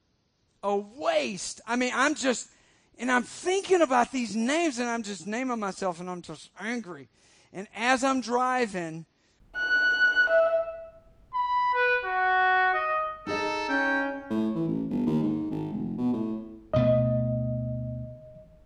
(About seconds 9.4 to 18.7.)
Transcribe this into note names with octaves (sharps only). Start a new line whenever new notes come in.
F#6
E5
B5
B4
F#4
D#5
D#4 G#4 A4 D#5
C#4 G5
A2
E3
A1
G1
D#2
G#2
G#1
F1
B2
A2
D2 B2 A3 D#5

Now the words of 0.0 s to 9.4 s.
a waste. I mean, I'm just, and I'm thinking about these names and I'm just naming myself and I'm just angry. And as I'm driving